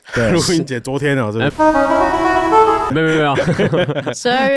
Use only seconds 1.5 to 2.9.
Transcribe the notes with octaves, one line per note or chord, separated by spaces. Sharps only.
D#4
C#4
E4
F#4
E4
F#4
E4
A4
G#4